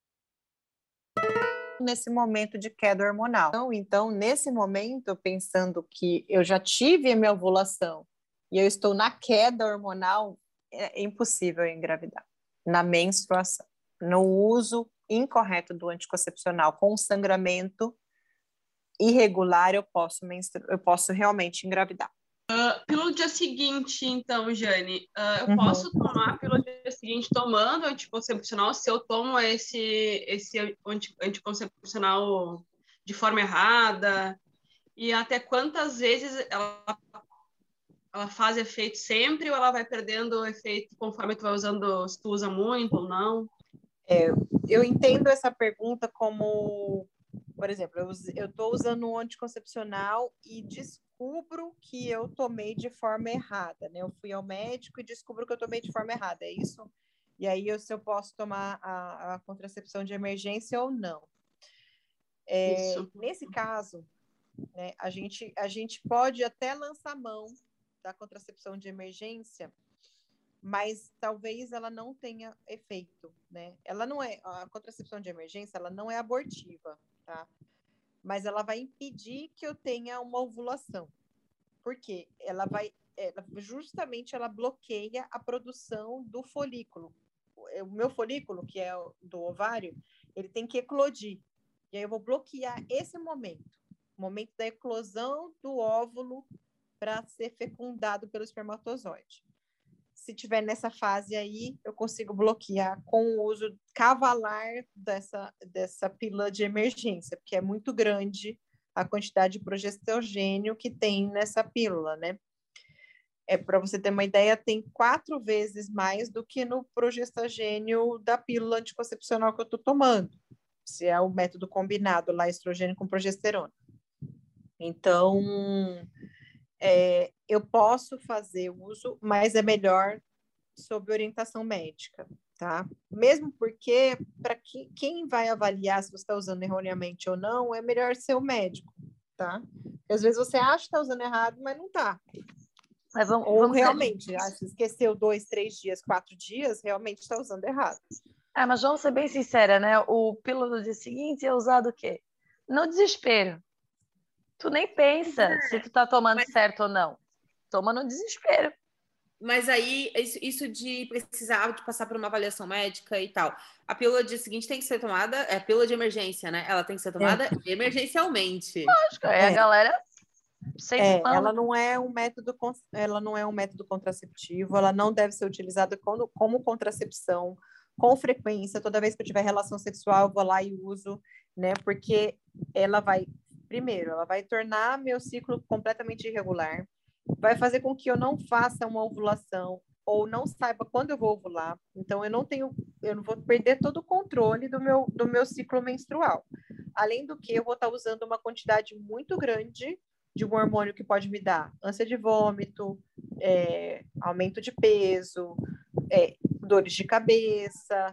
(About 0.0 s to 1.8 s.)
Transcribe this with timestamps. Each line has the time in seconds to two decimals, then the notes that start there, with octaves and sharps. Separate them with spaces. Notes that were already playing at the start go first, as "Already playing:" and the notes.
1.17 E5
1.23 A4
1.29 E5
1.35 A#4
1.42 B4